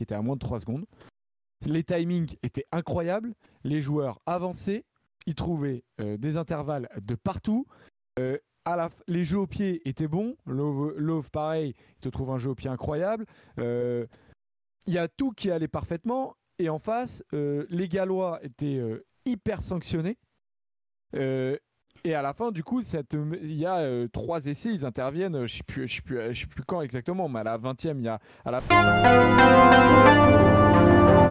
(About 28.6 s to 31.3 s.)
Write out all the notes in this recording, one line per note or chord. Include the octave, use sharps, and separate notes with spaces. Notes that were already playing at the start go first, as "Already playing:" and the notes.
G#2 F4 F5
F3
F3 B3 B4
G#2
G#2 C4 C5
F3
F3 C4 C5
G#2
F3 D4 D5
F2
C3
F2
F3
F2
C3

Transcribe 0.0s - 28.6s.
étaient à moins de 3 secondes. Les timings étaient incroyables. Les joueurs avançaient. Ils trouvaient euh, des intervalles de partout. Euh, les jeux au pied étaient bons. Love, pareil, il te trouve un jeu au pied incroyable. Euh, il y a tout qui allait parfaitement. Et en face, les Gallois étaient hyper sanctionnés. Et à la fin, du coup, il y a trois essais, ils interviennent, je ne sais, plus, sais plus quand exactement, mais à la 20e, il y a, à la